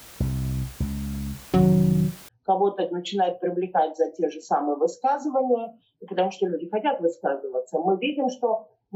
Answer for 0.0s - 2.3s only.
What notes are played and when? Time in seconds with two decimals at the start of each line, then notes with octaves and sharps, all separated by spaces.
0.20 C2
0.80 C#2
1.54 F1 D#3 F#3 C#4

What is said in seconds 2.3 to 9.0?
кого-то начинает привлекать за те же самые высказывания, потому что люди хотят высказываться. Мы видим, что